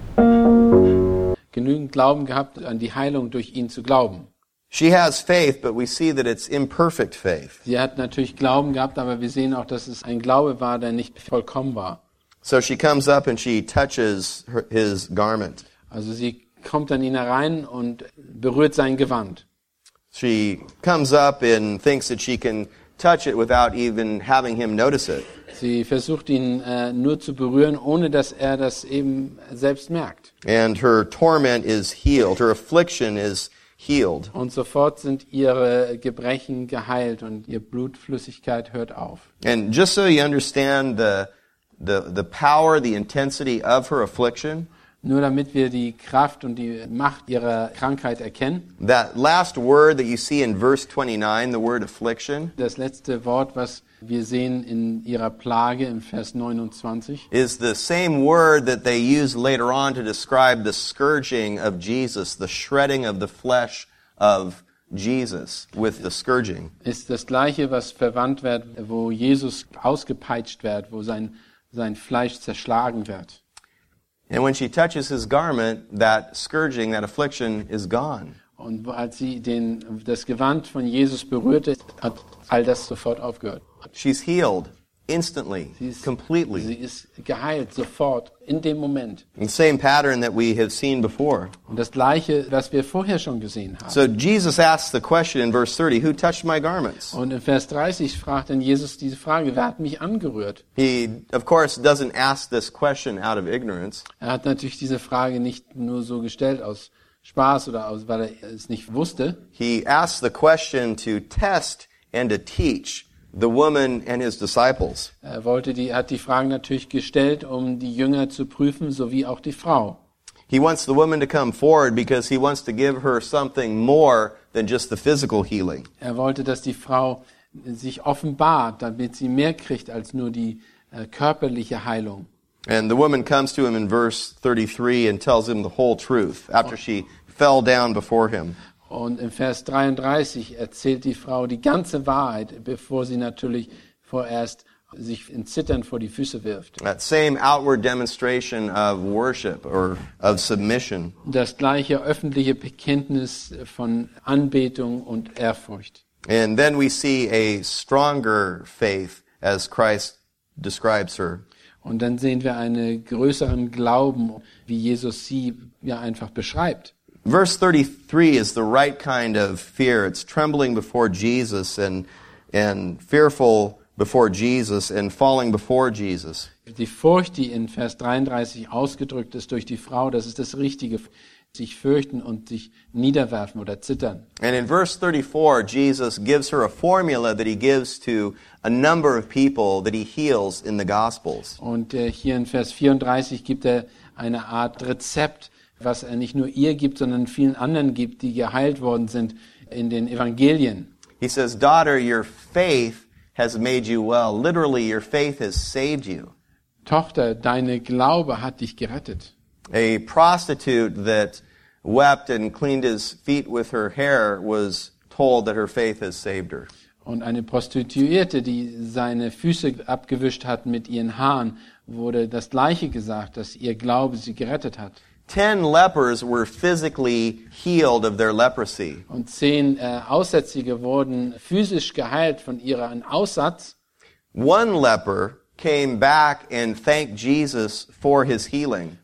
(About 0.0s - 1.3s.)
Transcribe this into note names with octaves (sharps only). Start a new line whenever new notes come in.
A#3
A#3
F#2